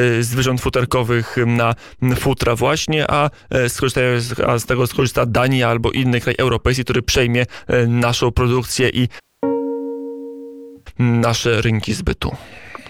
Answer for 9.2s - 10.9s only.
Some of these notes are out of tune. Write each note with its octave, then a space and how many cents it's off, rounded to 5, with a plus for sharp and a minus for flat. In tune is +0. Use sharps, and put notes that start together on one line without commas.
C#4 -10 A#4 +0